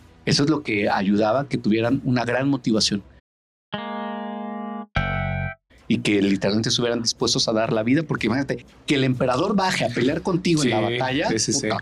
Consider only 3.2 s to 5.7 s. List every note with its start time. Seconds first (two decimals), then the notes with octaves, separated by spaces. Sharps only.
3.74 G#3 A#3
4.96 F#1 E5 F#5 G5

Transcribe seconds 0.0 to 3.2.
Eso es lo que ayudaba a que tuvieran una gran motivación